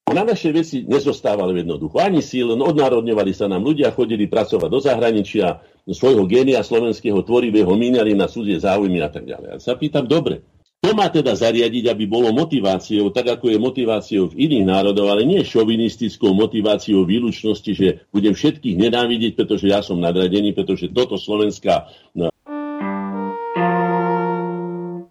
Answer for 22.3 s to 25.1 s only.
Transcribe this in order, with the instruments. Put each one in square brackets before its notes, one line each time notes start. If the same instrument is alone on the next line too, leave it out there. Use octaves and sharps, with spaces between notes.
[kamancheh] D4
[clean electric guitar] G2
[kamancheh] A#4
[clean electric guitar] F3 F#3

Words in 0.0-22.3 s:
Na naše veci nezostávali jednoducho ani síl, no odnárodňovali sa nám ľudia, chodili pracovať do zahraničia, svojho génia slovenského tvorivého míňali na cudzie záujmy a tak ďalej. Ja sa pýtam, dobre, to má teda zariadiť, aby bolo motiváciou, tak ako je motiváciou v iných národov, ale nie šovinistickou motiváciou výlučnosti, že budem všetkých nenávidieť, pretože ja som nadradený, pretože toto slovenská,